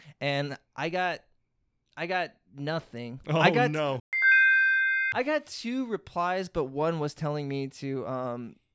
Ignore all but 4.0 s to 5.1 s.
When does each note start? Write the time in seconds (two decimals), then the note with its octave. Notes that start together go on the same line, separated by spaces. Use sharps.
4.13 C7
4.22 G6
4.32 D#7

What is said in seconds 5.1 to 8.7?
i got two replies but one was telling me to um